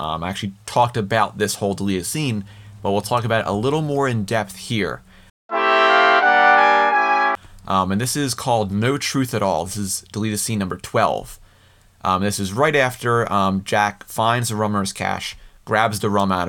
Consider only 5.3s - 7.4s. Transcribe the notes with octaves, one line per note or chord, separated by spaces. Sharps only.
A3 C4 E4 G4 E5
F5
G3 A#3 D4 G4 F#5
G#5
A3 C#4 E4 G4 G#5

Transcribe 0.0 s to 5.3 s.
Um, I actually talked about this whole deleted scene, but we'll talk about it a little more in depth here.